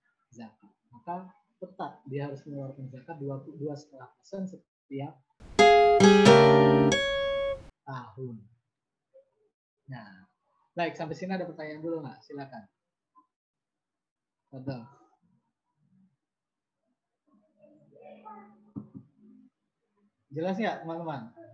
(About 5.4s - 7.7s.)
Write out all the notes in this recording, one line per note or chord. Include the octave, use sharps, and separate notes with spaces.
G#4 F5
G3 G#4
C#3 A3 D4 G4 A#4
C#5